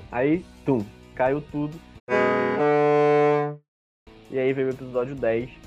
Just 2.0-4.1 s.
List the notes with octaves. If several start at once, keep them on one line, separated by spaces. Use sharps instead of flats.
F#2 B2 G#3
D3